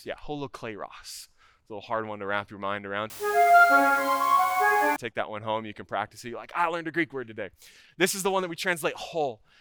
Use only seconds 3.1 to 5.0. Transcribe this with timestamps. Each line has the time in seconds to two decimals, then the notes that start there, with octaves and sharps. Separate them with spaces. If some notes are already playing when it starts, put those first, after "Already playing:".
3.20 G#4
3.34 F5
3.52 F6
3.70 C#4
3.98 C6
4.20 C#6
4.38 F#5
4.60 G#4
4.81 D4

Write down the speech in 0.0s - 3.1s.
Yeah, holokleros. It's a little hard one to wrap your mind around.